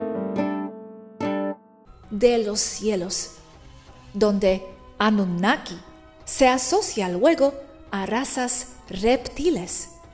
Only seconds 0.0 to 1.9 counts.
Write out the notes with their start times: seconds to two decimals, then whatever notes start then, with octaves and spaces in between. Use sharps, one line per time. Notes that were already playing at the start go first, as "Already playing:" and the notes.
Already playing: A3 A#3 C4 D#4
0.15 G3
0.36 G3 A3 D4 A4
1.20 G3 D4 A4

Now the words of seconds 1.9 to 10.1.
de los cielos, donde Anunnaki se asocia luego a razas reptiles,